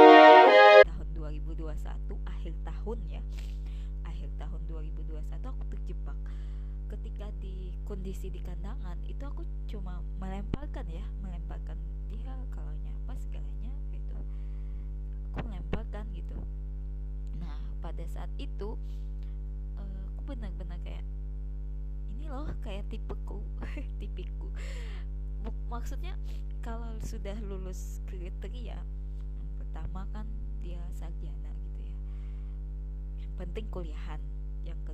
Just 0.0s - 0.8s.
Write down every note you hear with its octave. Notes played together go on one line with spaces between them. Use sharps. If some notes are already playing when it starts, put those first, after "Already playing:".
Already playing: D#4 F#4 A#4 F5
G#4 C5 D#5 G#5